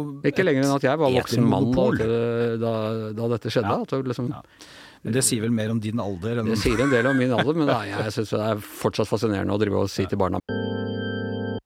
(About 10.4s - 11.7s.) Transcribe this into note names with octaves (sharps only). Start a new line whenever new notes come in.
G#2 G3 A#3 C4 A4 G6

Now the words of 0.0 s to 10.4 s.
Ikke lenger enn at jeg var voksen mann da, da, da, dette skjedde. Ja. At liksom, men det sier vel mer om din alder enn Det sier en del om min alder, men da, jeg syns det er fortsatt fascinerende å drive og si til barna